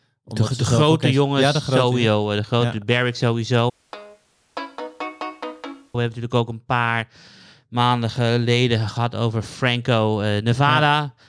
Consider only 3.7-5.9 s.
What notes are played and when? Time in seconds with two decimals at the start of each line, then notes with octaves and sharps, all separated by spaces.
3.93 G#3
4.57 C#4 E4
4.78 B3 D#4
5.00 D#4 F#4
5.21 D#4 F#4
5.42 B3 D#4
5.64 C#4 E4